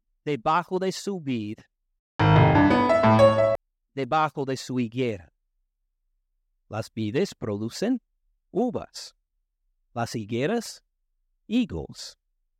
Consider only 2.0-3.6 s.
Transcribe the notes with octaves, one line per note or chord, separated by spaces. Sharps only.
G#1
F1
G2
B3
E5
A2
C#5
E5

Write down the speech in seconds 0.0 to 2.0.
debajo de su vid,